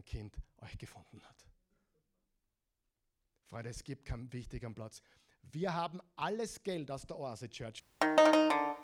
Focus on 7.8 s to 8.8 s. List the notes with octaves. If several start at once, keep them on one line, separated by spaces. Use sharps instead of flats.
D#3
D#4
D#3
D#4
D3